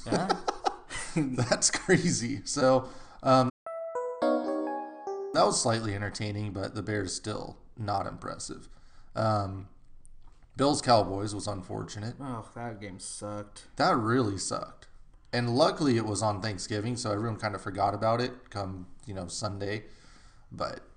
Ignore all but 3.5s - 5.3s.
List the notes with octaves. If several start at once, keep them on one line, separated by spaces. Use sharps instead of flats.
E5
B4
B3 D#4 C#5 F5
D#4 G4 C#5
G#5
G4